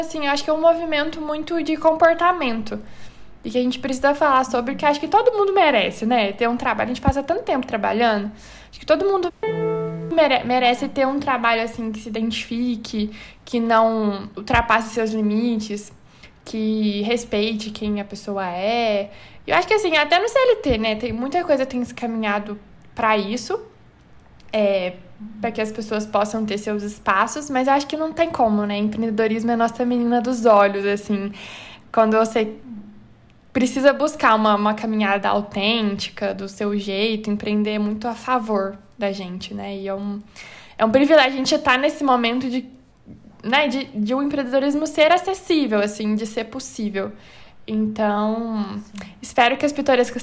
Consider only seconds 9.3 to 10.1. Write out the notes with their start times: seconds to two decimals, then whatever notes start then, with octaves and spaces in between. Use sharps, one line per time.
9.43 E3 A4